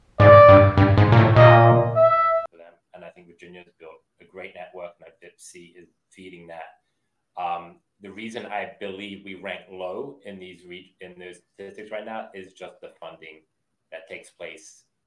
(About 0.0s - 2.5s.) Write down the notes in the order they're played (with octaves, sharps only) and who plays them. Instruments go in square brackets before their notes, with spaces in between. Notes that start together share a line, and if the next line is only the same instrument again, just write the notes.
[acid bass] G#2 [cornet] D5
[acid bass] G2
G2
G#2
A#2
A2
[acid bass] A#2 [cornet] D#5
[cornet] E5